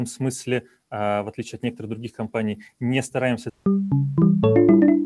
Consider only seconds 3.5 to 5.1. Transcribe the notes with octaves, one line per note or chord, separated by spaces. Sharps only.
G3
C#3
E3 G3
A2 A4 C#5
D4 F4
G3 E4
D4
E4